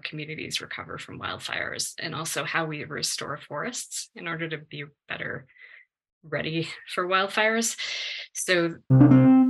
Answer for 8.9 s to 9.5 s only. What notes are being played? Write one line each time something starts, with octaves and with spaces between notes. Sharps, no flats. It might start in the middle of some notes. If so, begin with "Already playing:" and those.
Already playing: C2 C3
D4
C4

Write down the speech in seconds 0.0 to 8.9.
communities recover from wildfires, and also how we restore forests in order to be better ready for wildfires. So